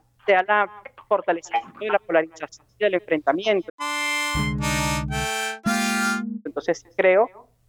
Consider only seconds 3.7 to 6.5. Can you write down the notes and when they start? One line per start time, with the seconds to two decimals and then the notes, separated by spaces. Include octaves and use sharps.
3.80 D4 C6
4.35 C2 D3 G#3
4.61 D4 D#4
5.11 A3 G5
5.66 G#3 A#3 F4 G4 F5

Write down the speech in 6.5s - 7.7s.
Entonces, creo